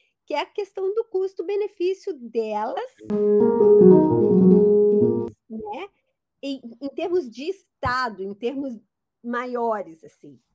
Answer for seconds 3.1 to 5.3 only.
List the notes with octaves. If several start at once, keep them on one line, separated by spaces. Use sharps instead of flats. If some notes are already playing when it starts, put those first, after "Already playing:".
Already playing: G#3 G#4
A#3 A#4
G#3 G#4
F#3 F#4
D#3 D#4
A#2 A#3
G#3
F#3
F#3
G#3
G#3
A#2 A#3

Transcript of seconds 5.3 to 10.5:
né? Em, em, termos de Estado, em termos maiores, assim,